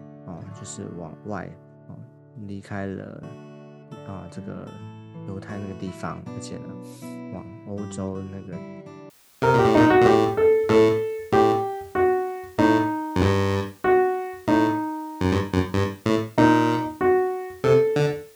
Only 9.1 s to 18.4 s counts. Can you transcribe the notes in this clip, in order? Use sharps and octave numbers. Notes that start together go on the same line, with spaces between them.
C3 A#4
A#2 G4
A2
A#2 D#4
F#4
A#2
A2 G4
A4
A2 A4
A2 G4
F#4
A2 D#4
F#2
G2
F#4
A2 D#4
F#2
G2
F#2
G2
A2
A#2 D#4
F#4
C3 A4
D3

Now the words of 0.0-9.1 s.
啊，就是往外啊，离开了啊这个犹太那个地方，而且呢，往欧洲那个